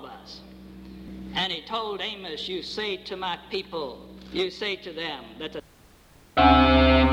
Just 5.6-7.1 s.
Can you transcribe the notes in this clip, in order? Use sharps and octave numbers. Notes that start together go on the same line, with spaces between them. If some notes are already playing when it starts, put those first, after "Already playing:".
D2 C4 C#4 E5 G#5